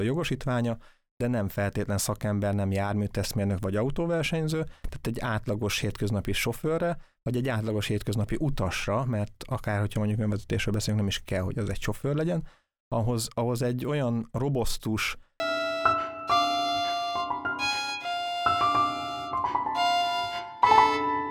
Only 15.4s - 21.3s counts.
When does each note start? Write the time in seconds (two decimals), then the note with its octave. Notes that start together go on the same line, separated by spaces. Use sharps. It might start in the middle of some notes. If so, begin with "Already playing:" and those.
Already playing: E5 F6
15.85 E6
16.29 F5 D6
17.15 C6
17.30 B5
17.45 F6
17.60 G#5
18.02 F5
18.46 E6
18.61 D6
18.75 D6
19.33 C6
19.44 B5
19.55 B5
19.66 A5
19.76 F5
20.63 A4 B5
20.71 A5
20.78 B5